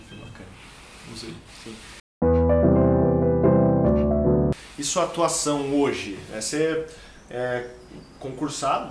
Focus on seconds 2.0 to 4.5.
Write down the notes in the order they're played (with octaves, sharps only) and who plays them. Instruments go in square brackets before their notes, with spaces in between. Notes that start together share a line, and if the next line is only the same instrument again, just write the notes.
[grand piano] E2 B4
D5
C3 E3 G3 C4
C5
E2 B4
B4
C3 E3 G3 C4 C5
D2 D5
E5
D3 F#3 B3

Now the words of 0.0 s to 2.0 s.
que eu usei. Sim.